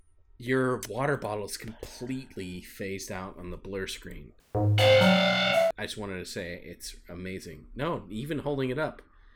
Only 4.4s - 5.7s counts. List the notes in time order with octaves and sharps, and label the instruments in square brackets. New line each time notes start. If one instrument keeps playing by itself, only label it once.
[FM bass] G#2
[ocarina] C5 [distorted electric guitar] F5 F#5
[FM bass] F#3 [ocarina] D5
[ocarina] E5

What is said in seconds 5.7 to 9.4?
I just wanted to say it's amazing. No, even holding it up.